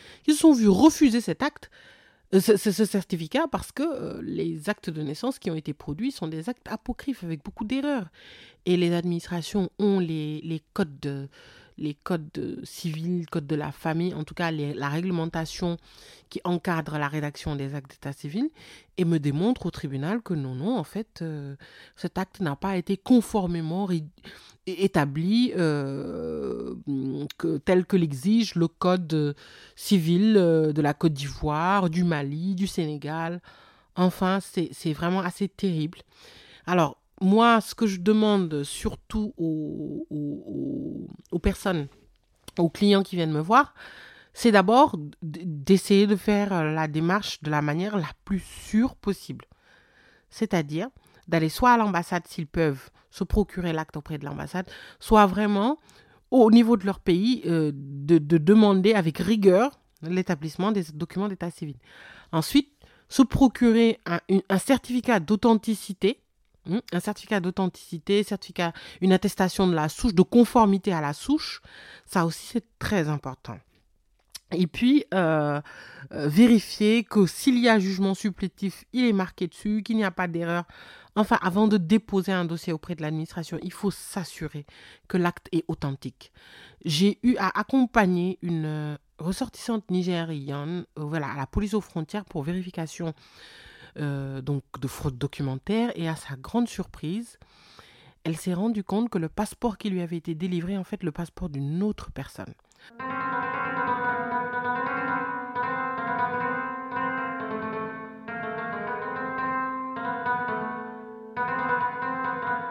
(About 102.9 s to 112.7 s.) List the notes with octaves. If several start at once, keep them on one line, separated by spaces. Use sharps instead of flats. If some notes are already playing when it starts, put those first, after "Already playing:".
Already playing: A#3
C4
C#4
C4
B3
C4
C#4
C4
B3
B3
A#3 B3
B3
B3
B3
C4
C#4
C4
B3
B3
C4
A#3
B3
B3
B3
C4
B3 C4
A#3
A3
A3
A3
A3
A#3
A3
A#3
G#3
B3
C4
C4
C4
A#3
B3
B3
A3
B3
C4
B3
B3
B3
C4
B3
A#3 B3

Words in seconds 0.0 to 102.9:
qui se sont vus refuser cet acte euh, ce, certificat parce que euh, les actes de naissance qui ont été produits sont des actes apocryphes avec beaucoup d'erreurs. Et les administrations ont les, les codes de, les codes civils, code de la famille, en tout cas la réglementation qui encadre la rédaction des actes d'état civil, et me démontre au tribunal que non, non, en fait, euh, cet acte n'a pas été conformément établi que, tel que l'exige le code civil euh, de la Côte d'Ivoire, du Mali, du Sénégal. Enfin, c'est vraiment assez terrible. Alors, moi, ce que je demande surtout aux, personnes, aux clients qui viennent me voir, c'est d'abord d'essayer de faire la démarche de la manière la plus sûre possible. C'est-à-dire d'aller soit à l'ambassade s'ils peuvent se procurer l'acte auprès de l'ambassade, soit vraiment au niveau de leur pays de, de demander avec rigueur l'établissement des documents d'état civil. Ensuite, se procurer un, certificat d'authenticité Hmm? un certificat d'authenticité, certificat, une attestation de la souche, de conformité à la souche, ça aussi c'est très important. Et puis, euh, euh, vérifier que s'il y a jugement supplétif, il est marqué dessus, qu'il n'y a pas d'erreur. Enfin, avant de déposer un dossier auprès de l'administration, il faut s'assurer que l'acte est authentique. J'ai eu à accompagner une euh, ressortissante nigériane voilà, à la police aux frontières pour vérification euh, donc de fraude documentaire et à sa grande surprise, elle s'est rendue compte que le passeport qui lui avait été délivré en fait le passeport d'une autre personne.